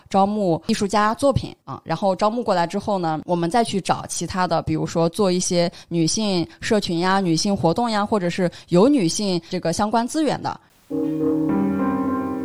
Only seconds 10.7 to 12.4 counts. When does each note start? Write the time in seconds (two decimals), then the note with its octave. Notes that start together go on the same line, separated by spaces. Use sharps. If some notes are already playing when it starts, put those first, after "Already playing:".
10.91 D#3 C#4
11.20 D#3 C#4
11.49 G3
11.79 C4
12.07 C4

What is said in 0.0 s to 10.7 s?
招募艺术家作品啊，然后招募过来之后呢，我们再去找其他的，比如说做一些女性社群呀、女性活动呀，或者是有女性这个相关资源的。